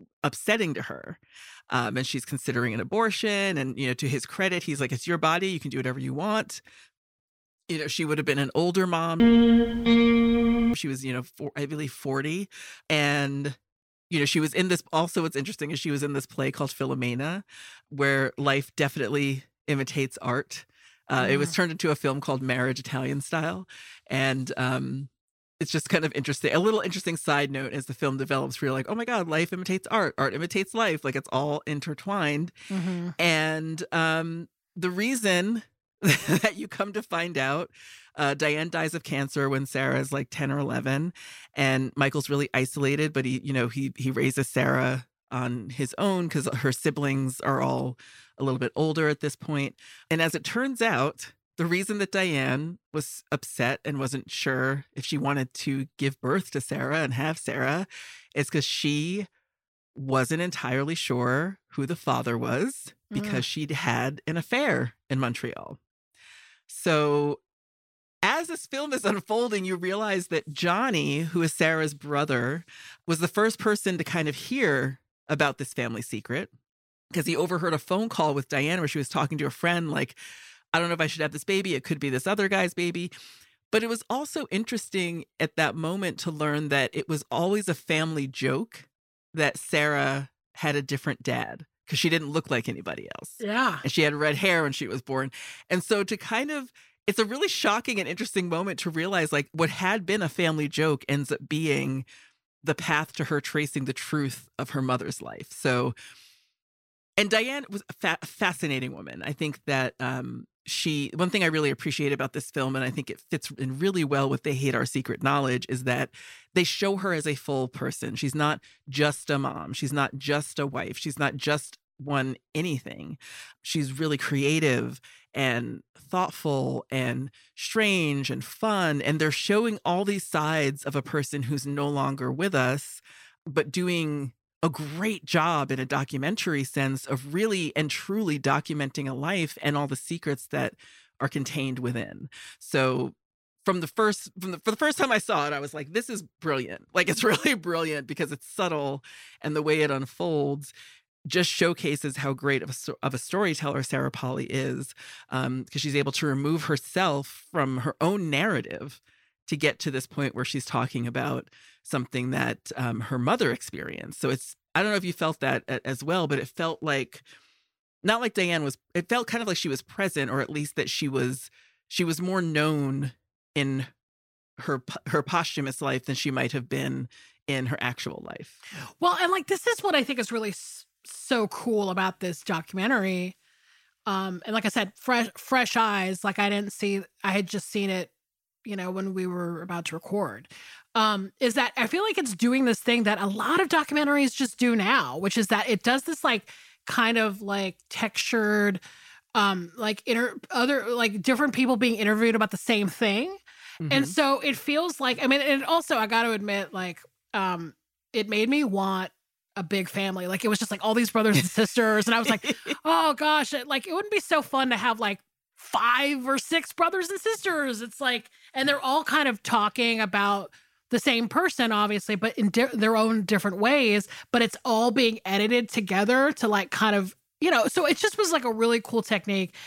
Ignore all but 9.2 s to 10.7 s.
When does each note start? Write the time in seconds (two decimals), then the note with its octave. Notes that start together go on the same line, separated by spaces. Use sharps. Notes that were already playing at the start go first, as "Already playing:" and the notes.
Already playing: A#3
9.86 A#3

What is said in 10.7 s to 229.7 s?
She was, you know, four, I believe 40. And you know, she was in this. Also, what's interesting is she was in this play called Filumena, where life definitely imitates art. Uh, yeah. It was turned into a film called Marriage Italian Style, and um, it's just kind of interesting. A little interesting side note as the film develops, where you're like, oh my god, life imitates art, art imitates life, like it's all intertwined. Mm-hmm. And um, the reason that you come to find out uh, Diane dies of cancer when Sarah is like 10 or 11 and Michael's really isolated but he you know he he raises Sarah on his own cuz her siblings are all a little bit older at this point. and as it turns out the reason that Diane was upset and wasn't sure if she wanted to give birth to Sarah and have Sarah is cuz she wasn't entirely sure who the father was because mm. she'd had an affair in Montreal. So as this film is unfolding, you realize that Johnny, who is Sarah's brother, was the first person to kind of hear about this family secret because he overheard a phone call with Diane where she was talking to a friend, like, I don't know if I should have this baby. It could be this other guy's baby. But it was also interesting at that moment to learn that it was always a family joke that Sarah had a different dad because she didn't look like anybody else. Yeah. And she had red hair when she was born. And so to kind of, it's a really shocking and interesting moment to realize like what had been a family joke ends up being the path to her tracing the truth of her mother's life. So, and Diane was a fa- fascinating woman. I think that um, she, one thing I really appreciate about this film, and I think it fits in really well with They Hate Our Secret Knowledge, is that they show her as a full person. She's not just a mom. She's not just a wife. She's not just won anything. She's really creative and thoughtful and strange and fun. And they're showing all these sides of a person who's no longer with us, but doing a great job in a documentary sense of really and truly documenting a life and all the secrets that are contained within. So from the first from the for the first time I saw it, I was like, this is brilliant. Like it's really brilliant because it's subtle and the way it unfolds just showcases how great of a, of a storyteller Sarah Polley is because um, she's able to remove herself from her own narrative to get to this point where she's talking about something that um, her mother experienced. So it's, I don't know if you felt that as well, but it felt like, not like Diane was, it felt kind of like she was present, or at least that she was, she was more known in her her posthumous life than she might have been in her actual life. Well, and like this is what I think is really so cool about this documentary. Um, and like I said, fresh fresh eyes. Like I didn't see, I had just seen it, you know, when we were about to record. Um, is that I feel like it's doing this thing that a lot of documentaries just do now, which is that it does this like kind of like textured, um, like inter other like different people being interviewed about the same thing. Mm-hmm. And so it feels like I mean, and also I got to admit, like, um, it made me want a big family. Like it was just like all these brothers and sisters. And I was like, oh gosh, it, like it wouldn't be so fun to have like five or six brothers and sisters. It's like, and they're all kind of talking about the same person, obviously, but in di- their own different ways. But it's all being edited together to like kind of, you know, so it just was like a really cool technique.